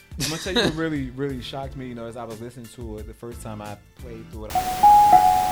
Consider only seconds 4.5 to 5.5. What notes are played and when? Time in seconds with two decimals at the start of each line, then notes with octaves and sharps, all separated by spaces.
4.55 F#5
4.83 G#5
5.13 F#5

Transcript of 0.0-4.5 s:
I'm gonna tell you what really, really shocked me. You know, as I was listening to it the first time I played through it,